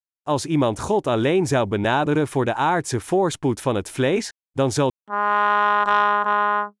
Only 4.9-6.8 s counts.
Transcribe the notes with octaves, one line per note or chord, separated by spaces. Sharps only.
G#3
G#3
G#3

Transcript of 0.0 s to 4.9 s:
Als iemand God alleen zou benaderen voor de aardse voorspoed van het vlees, dan zal